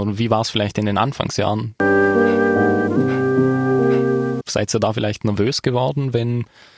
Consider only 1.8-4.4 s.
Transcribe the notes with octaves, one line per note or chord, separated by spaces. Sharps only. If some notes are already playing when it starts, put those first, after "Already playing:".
Already playing: G2 C#4 G4
A#3
G#2
F4
C3 G4
C3
A#3